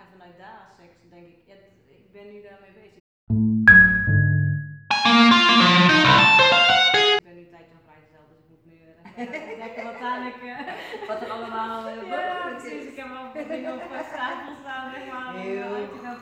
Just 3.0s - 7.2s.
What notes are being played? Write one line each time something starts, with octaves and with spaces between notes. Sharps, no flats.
A2
A1 F#2 G#6
G#2 D3
G#5
A#3
F4
A#3
F3
D#4
C2
A5
C5
F5
F#5
G#4